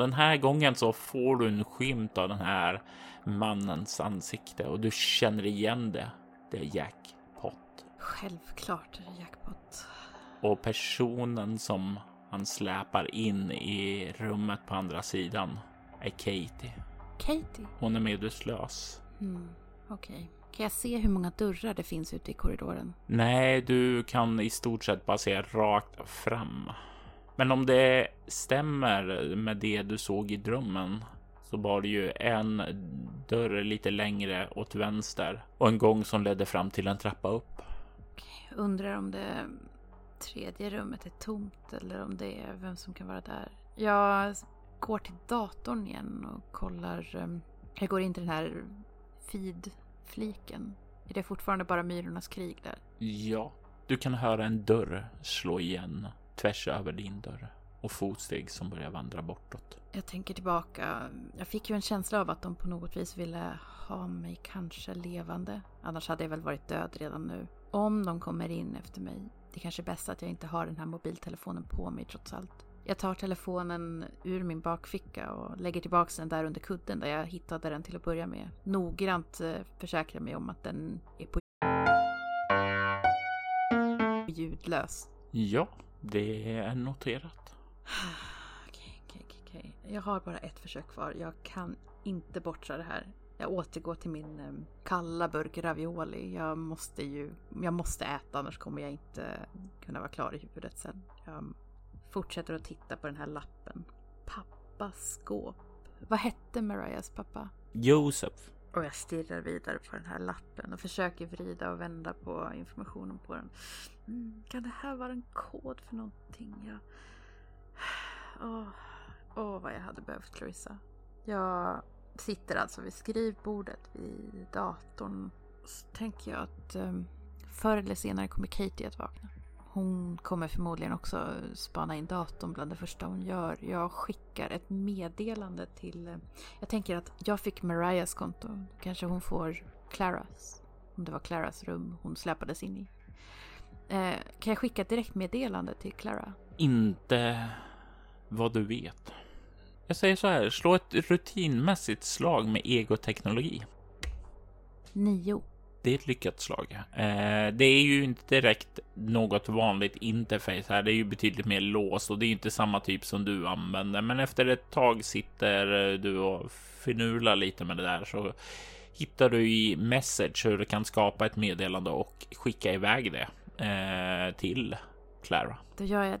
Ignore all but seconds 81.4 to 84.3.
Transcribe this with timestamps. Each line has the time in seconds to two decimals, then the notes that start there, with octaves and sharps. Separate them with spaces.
81.62 F1
81.86 F5
82.50 G2
83.04 F#5
83.71 A#3
83.99 A3